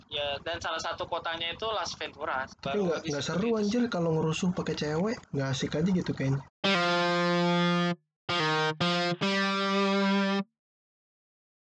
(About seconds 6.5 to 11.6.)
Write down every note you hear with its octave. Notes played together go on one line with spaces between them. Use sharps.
G3
F3
F3
D#3
F3
G3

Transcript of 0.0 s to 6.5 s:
Ya dan salah satu kotanya itu Las Venturas. Tapi nggak nggak seru anjir kalau ngerusuh pakai cewek, nggak asik aja gitu kayaknya.